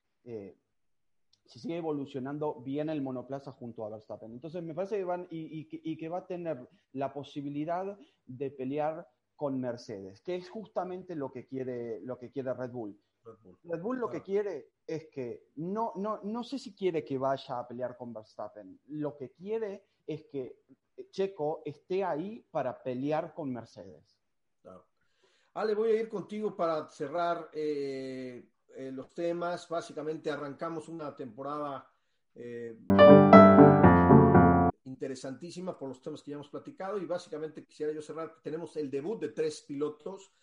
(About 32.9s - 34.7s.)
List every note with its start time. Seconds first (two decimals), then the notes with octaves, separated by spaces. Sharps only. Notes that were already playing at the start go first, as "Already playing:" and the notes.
Already playing: G2
32.99 D5
33.08 D3 G3
33.33 G2 E5
33.58 D3 G3
33.84 F2
34.09 C#3 F#3 A3
34.35 F2